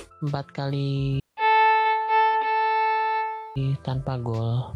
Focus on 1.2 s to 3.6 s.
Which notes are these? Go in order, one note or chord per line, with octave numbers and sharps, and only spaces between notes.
A4
A4
A4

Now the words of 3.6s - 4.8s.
tanpa gol.